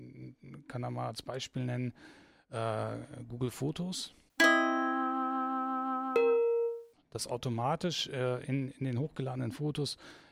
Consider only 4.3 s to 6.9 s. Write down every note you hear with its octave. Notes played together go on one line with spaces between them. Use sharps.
C4 E4 D#5
A#4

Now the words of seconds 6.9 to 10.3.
das automatisch äh, in, in den hochgeladenen Fotos